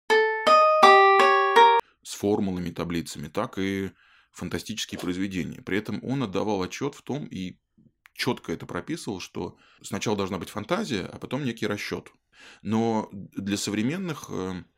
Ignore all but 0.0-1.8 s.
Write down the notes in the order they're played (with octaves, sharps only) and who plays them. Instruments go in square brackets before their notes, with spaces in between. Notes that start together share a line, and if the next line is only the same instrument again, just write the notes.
[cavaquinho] A4
D#5
G4 D6
C#5
A#4